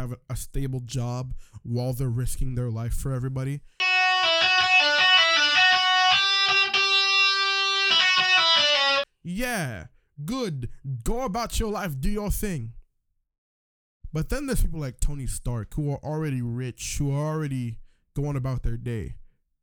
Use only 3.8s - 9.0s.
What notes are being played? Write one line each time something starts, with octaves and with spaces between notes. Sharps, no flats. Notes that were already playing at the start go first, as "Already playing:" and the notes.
Already playing: F#4
E4
F#4
F#4
D4
F#4
E4
D4
F#4
F#4
G4
G4
G4
E4
F#4
F#4
E4
D4
C#4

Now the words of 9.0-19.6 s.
Yeah, good. Go about your life, do your thing. But then there's people like Tony Stark who are already rich, who are already going about their day,